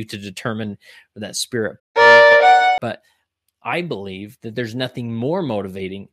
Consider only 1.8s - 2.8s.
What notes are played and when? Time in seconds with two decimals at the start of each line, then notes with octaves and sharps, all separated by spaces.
1.96 A#4 D5
2.42 F#5